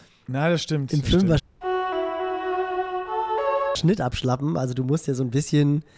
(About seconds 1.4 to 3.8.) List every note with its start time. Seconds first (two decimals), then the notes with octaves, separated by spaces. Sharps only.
1.63 F#4
1.92 E4
2.21 F#4
3.08 A4
3.37 C#5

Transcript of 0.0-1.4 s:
na, das stimmt. in das Fünfer stimmt.